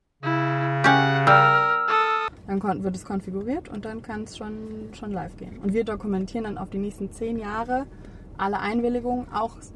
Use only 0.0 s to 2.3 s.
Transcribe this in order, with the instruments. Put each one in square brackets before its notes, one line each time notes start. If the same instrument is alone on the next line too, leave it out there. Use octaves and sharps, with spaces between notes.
[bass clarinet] C#3 [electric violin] E4
[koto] C#4 G4 [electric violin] F#5
[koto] G3 [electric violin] A#4 [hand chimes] E6 F6
[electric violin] A4 D#6